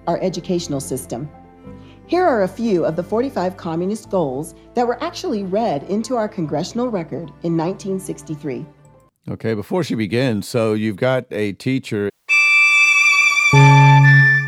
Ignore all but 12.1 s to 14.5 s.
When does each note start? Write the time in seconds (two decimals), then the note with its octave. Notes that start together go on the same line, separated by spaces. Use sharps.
12.30 D6 E7
13.53 C#3 A5
14.03 A6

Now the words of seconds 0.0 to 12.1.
our educational system. Here are a few of the 45 communist goals that were actually read into our congressional record in 1963. okay. Before she begins, so you've got a teacher